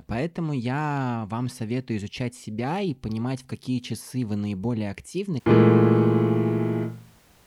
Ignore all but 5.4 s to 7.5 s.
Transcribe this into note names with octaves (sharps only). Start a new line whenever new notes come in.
A#2 E3 G#3 A3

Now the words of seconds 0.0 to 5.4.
Поэтому я вам советую изучать себя и понимать, в какие часы вы наиболее активны.